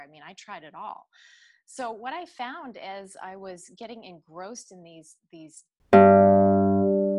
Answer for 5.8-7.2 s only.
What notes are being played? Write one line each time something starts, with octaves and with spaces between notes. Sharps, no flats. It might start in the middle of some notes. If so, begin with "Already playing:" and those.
G2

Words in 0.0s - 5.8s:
I mean, I tried it all. So what I found as I was getting engrossed in these these